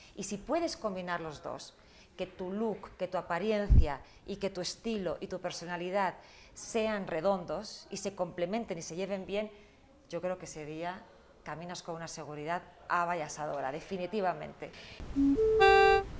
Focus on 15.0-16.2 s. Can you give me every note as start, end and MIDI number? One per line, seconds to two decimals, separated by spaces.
15.15 15.35 61
15.36 15.96 69
15.61 15.98 67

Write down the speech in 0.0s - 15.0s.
Y si puedes combinar los dos, que tu look, que tu apariencia y que tu estilo y tu personalidad sean redondos y se complementen y se lleven bien, yo creo que ese día caminas con una seguridad avallasadora, definitivamente.